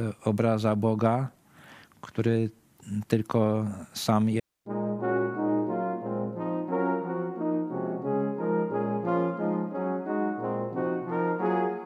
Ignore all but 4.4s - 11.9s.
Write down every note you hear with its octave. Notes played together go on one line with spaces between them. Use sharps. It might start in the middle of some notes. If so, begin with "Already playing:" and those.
A#2 G#3 D#4
A#2 G#3 C#4 F#4
A#2 G#3 D#4 G#4
F#3 A#3 C#4 F4
A#2 G#3 C4
F3 C4 D#4
F#3 C#4 F4 A#4
F3 C4 F#4
F3 A#3 D#4
C3 F3 G#3 C#4 F#4
C#3 G#3 C#4 G#4
F3 G#3 D#4 A#4
A#2 G#3 C#4 G#4
F3 A#3 C#4 F4
F3 G#3 D#4
F#3 C#4 G#4
G#3 D#4 F#4
A#2 G#3 C4
C3 F3 C4 D#4 F#4
F3 C4 D#4 A#4
F#3 A#3 F4 G#4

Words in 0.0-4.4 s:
obraza Boga, który tylko sam